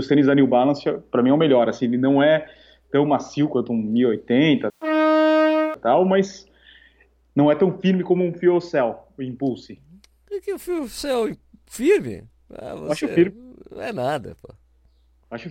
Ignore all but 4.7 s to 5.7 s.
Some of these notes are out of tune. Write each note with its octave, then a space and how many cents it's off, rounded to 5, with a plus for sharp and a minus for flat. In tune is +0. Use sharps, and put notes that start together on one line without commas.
D#4 +5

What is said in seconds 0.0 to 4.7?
os tênis da New Balance, para mim é o melhor. Assim, ele não é tão macio quanto um 1080